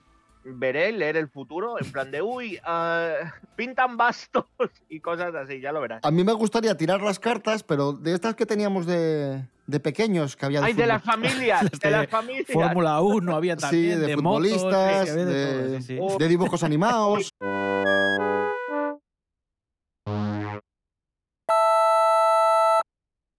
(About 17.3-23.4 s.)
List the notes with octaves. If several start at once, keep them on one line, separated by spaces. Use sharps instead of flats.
G2 B4
D5 G#6
G#4 B4
D4
G#2
E5 A5 E6